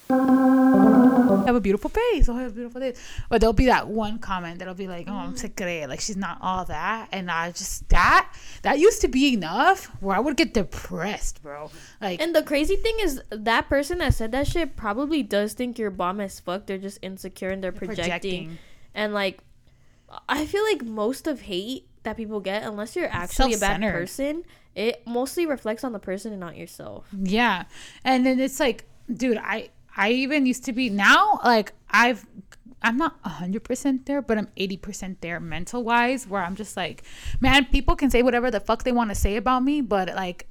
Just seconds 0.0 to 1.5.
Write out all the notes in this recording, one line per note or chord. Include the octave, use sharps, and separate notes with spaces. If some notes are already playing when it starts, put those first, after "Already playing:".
C4
C4
G3
A3
B3
C4
B3
G3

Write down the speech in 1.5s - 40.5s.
have a beautiful face. Oh, you have a beautiful face. But there'll be that one comment that'll be like, oh, I'm mm. sick of it. Like, she's not all that. And I just, that, that used to be enough where I would get depressed, bro. Like, and the crazy thing is that person that said that shit probably does think you're bomb as fuck they're just insecure and they're projecting, projecting. and like i feel like most of hate that people get unless you're actually a bad person it mostly reflects on the person and not yourself Yeah. And then it's like, dude, I I even used to be now like I've I'm not 100% there, but I'm 80% there mental wise where I'm just like, man, people can say whatever the fuck they want to say about me, but like